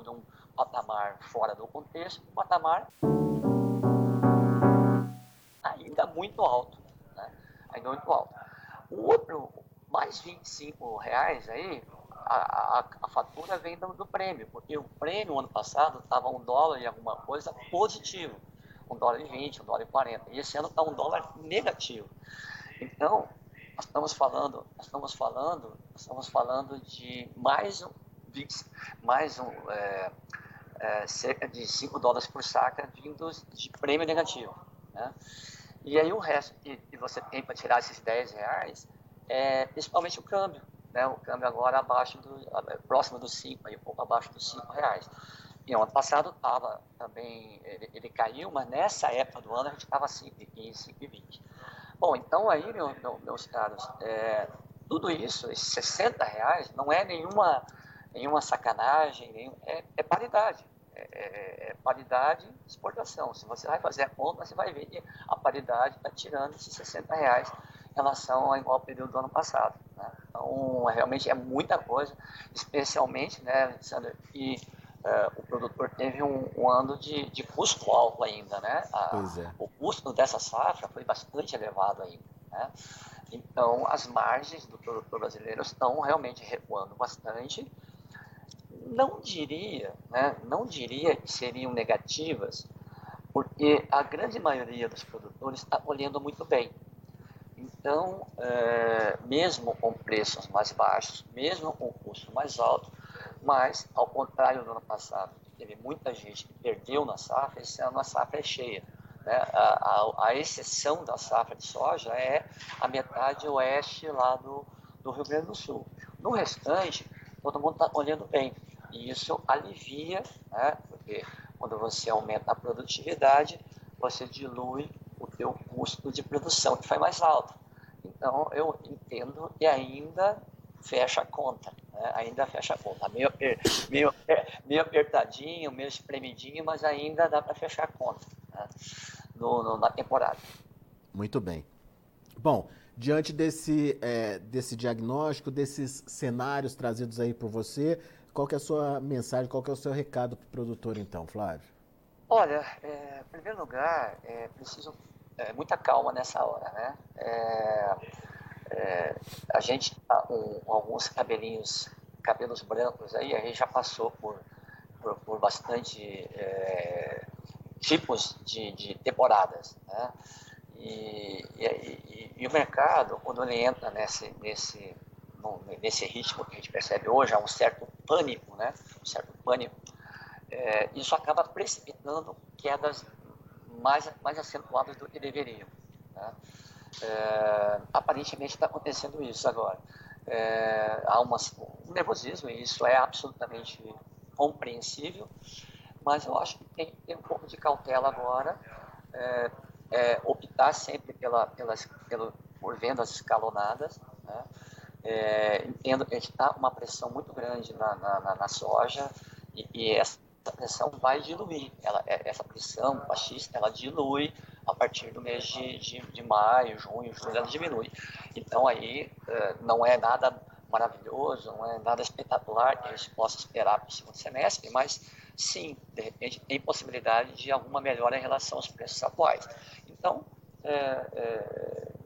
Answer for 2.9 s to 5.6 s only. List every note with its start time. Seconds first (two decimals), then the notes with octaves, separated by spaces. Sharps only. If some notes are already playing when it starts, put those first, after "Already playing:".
3.03 D#2 D3 F#3 A3
3.43 B2 G3 A#3 C#4
3.83 B2 G3 A#3 C#4
4.22 B2 G3 A#3 C#4
4.62 B2 G3 A#3 C#4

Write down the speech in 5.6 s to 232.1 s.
ainda muito alto. Né? Ainda muito alto. O outro, mais 25 reais aí, a, a, fatura vem do, do, prêmio, porque o prêmio ano passado estava um dólar e alguma coisa positivo, um dólar e 20, um dólar e 40, e esse ano está um dólar negativo. Então, nós estamos falando, nós estamos falando, estamos falando de mais um, mais um é, é, cerca de 5 dólares por saca vindos de prêmio negativo. Né? E aí o resto que, que você tem para tirar esses 10 reais é principalmente o câmbio né, o câmbio agora abaixo do, próximo dos 5, um pouco abaixo dos 5 reais. E ano passado estava também, ele, ele, caiu, mas nessa época do ano a gente estava 5,15, 5,20. Bom, então aí, meu, meu, meus caros, é, tudo isso, esses 60 reais, não é nenhuma, nenhuma sacanagem, nenhum, é, é paridade. É, é, é, paridade de exportação. Se você vai fazer a conta, você vai ver que a paridade está tirando esses 60 reais relação ao igual período do ano passado. Né? Então, realmente é muita coisa, especialmente, né, Alexandre, e uh, o produtor teve um, um ano de, de, custo alto ainda, né? A, é. O custo dessa safra foi bastante elevado ainda, né? Então, as margens do produtor brasileiro estão realmente recuando bastante. Não diria, né, não diria que seriam negativas, porque a grande maioria dos produtores está olhando muito bem. Então, é, mesmo com preços mais baixos, mesmo com custo mais alto, mas, ao contrário do ano passado, teve muita gente que perdeu na safra, esse ano a safra é cheia. Né? A, a, a, exceção da safra de soja é a metade oeste lá do, do Rio Grande do Sul. No restante, todo mundo está olhando bem. E isso alivia, né? porque quando você aumenta a produtividade, você dilui o teu custo de produção, que foi mais alto. Então, eu entendo e ainda fecha a conta, né? ainda fecha a conta. Meio, meio, meio apertadinho, meio espremidinho, mas ainda dá para fechar a conta né? no, no, na temporada. Muito bem. Bom, diante desse, é, desse diagnóstico, desses cenários trazidos aí por você, qual que é a sua mensagem, qual que é o seu recado para o produtor então, Flávio? Olha, é, em primeiro lugar, é preciso é, muita calma nessa hora, né? É, é, a gente tá com alguns cabelinhos, cabelos brancos aí, a gente já passou por, por, por bastante é, tipos de, de, temporadas, né? E, e, e, e, o mercado, quando ele entra nesse, nesse, nesse ritmo que a gente percebe hoje, há um certo pânico, né? Um certo pânico. É, isso acaba precipitando quedas mais, mais acentuadas do que deveriam. Né? É, aparentemente está acontecendo isso agora. É, há uma, um nervosismo, e isso é absolutamente compreensível, mas eu acho que tem que ter um pouco de cautela agora, é, é optar sempre pela, pelas, pelo, por vendas escalonadas. Né? É, entendo que está uma pressão muito grande na, na, na soja, e, e essa essa pressão vai diluir. Ela, é, essa pressão baixista, ela dilui a partir do mês de, de, de maio, junho, julho, ela diminui. Então aí eh, não é nada maravilhoso, não é nada espetacular que a gente possa esperar para o segundo semestre, mas sim, de repente tem possibilidade de alguma melhora em relação aos preços atuais. Então, é, é,